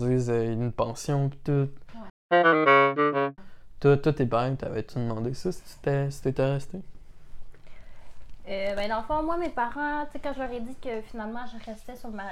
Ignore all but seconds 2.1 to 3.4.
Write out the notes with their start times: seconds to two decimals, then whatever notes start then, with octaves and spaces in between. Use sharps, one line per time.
2.32 F3
2.43 E3
2.53 D#3
2.65 C#3
2.97 D3
3.14 C#3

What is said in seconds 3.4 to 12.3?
Toi, toi, tes parents, t'avais-tu demandé ça si t'étais si t'étais resté? Euh, ben, dans le fond, moi, mes parents, tu sais, quand je leur ai dit que finalement je restais sur ma.